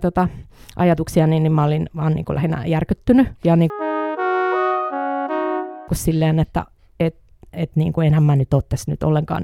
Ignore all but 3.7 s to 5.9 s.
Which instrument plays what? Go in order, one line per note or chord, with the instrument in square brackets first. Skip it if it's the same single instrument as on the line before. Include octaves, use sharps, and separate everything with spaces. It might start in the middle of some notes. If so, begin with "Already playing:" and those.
Already playing: [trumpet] G#4
[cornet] D#4
[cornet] F#4 [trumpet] A#4
[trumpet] D#5
[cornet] C#4 [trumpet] F#5
[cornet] D#4 [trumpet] F#4